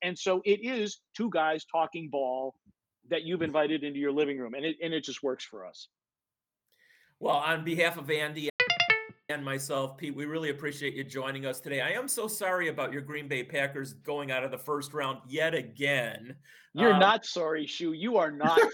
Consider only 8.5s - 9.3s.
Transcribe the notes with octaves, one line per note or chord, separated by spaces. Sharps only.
B4
F5
F5
A4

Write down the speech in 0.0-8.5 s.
and so it is two guys talking ball that you've invited into your living room, and it and it just works for us. Well, on behalf of Andy